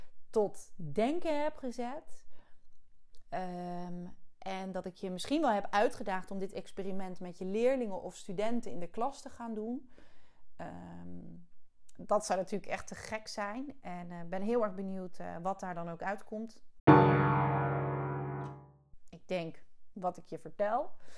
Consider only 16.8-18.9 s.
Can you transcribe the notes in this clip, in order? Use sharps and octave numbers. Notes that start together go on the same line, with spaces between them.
C#2 G2 D#3 F#3 A5 C#6